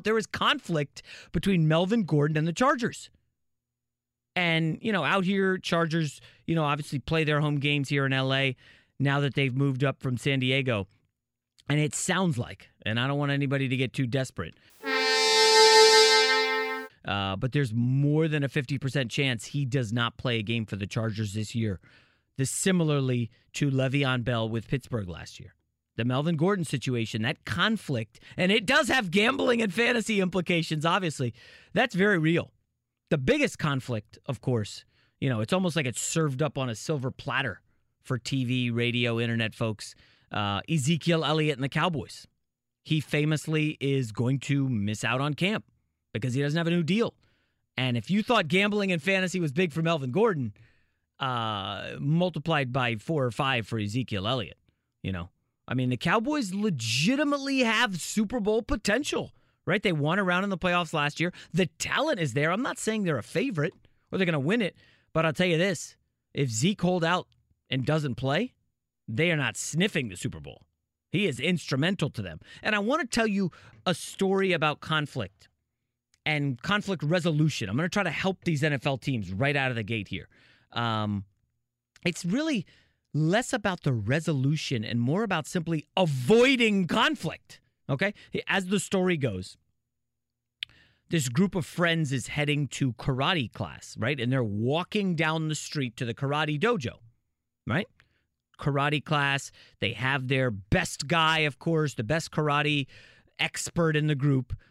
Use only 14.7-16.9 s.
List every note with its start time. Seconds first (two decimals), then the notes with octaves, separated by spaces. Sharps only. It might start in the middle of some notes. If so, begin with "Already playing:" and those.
14.86 C4 A4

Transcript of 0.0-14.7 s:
There is conflict between Melvin Gordon and the Chargers. And, you know, out here, Chargers, you know, obviously play their home games here in LA now that they've moved up from San Diego. And it sounds like, and I don't want anybody to get too desperate,